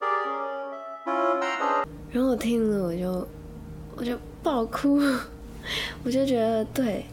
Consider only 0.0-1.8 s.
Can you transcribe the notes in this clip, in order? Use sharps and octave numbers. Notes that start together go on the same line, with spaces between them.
G4 G#4 A#4 D5
C#4
E5
C#4 E4 F4
F#5 G5 A#5 C6 E6 F6
C#4 D4 G#4 B4 C5 D#5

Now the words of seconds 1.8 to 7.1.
然后我听了，我就我就爆哭，我就觉得对。